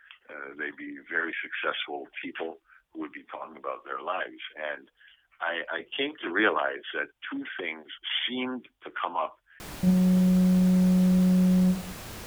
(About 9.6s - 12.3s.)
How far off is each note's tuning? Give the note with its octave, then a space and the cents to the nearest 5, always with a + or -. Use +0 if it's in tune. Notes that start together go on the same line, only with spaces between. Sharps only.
F#3 -15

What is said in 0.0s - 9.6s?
uh, they'd be very successful people who would be talking about their lives and I, I came to realize that two things seemed to come up